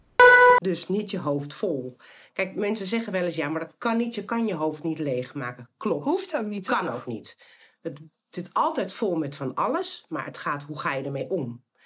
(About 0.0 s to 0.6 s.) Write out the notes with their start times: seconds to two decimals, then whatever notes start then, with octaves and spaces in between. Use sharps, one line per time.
0.20 B4